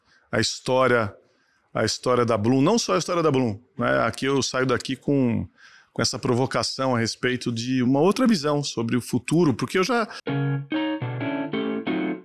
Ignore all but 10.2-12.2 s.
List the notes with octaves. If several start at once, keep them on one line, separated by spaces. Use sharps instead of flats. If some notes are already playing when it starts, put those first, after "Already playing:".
C#3 C#4 A#4
D#4 C#5 A#5
B2 D3 D4
D3 C#4 D4 E4
A3 C#4 E4 G4 A4
F#3 A3 C4 D#4 F4 F#4